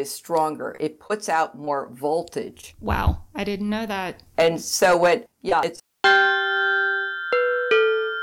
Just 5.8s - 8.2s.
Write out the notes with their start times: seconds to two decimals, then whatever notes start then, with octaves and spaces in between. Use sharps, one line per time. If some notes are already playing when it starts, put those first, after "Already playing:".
6.04 G4 G5 F6 G6 A6
7.33 B4
7.71 A4 F6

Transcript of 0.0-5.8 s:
stronger. It puts out more voltage. Wow, I didn't know that. And so when, yeah, it's